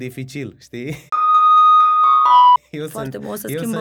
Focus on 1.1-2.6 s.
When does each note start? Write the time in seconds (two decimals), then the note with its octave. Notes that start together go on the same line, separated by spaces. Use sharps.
1.12 D#6
1.35 D#6
1.57 D#6
1.80 D#6
2.04 C#6
2.25 B5